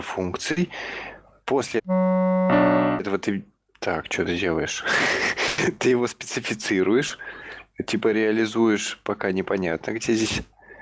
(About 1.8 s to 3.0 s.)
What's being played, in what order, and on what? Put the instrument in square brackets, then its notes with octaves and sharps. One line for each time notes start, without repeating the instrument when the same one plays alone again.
[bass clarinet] F#3
[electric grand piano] B1 D4